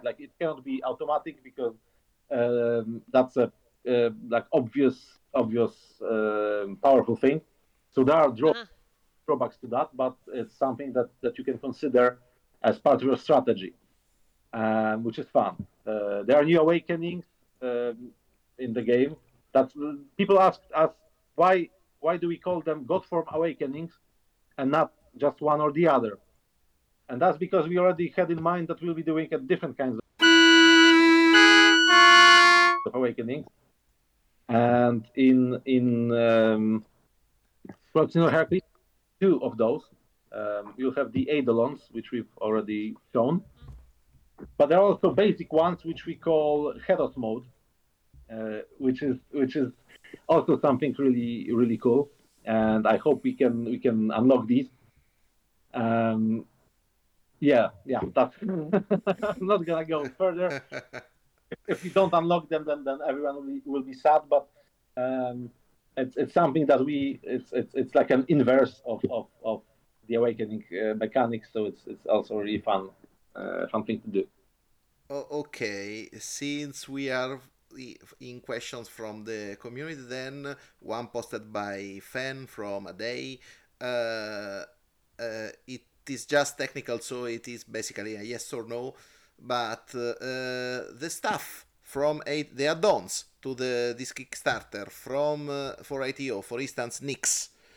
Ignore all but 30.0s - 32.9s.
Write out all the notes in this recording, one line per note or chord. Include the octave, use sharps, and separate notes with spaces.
E4 F#6
G#4 F#6
F4 C#6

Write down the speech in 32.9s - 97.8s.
of awakenings. And in in um, Proxino two of those. Um, you'll have the Eidolons, which we've already shown. But there are also basic ones which we call Hedos mode, uh, which is which is also something really really cool. And I hope we can we can unlock these. Um, yeah, yeah. That's I'm not gonna go further. if we don't unlock them, then then everyone will be, will be sad. But um, it's it's something that we it's it's it's like an inverse of of, of the awakening uh, mechanics. So it's it's also really fun uh, fun thing to do. O- okay, since we are in questions from the community, then one posted by fan from a day. Uh, uh, it is just technical, so it is basically a yes or no. But uh, uh, the stuff from eight, the add-ons to the this Kickstarter from uh, for ITO, for instance, Nix,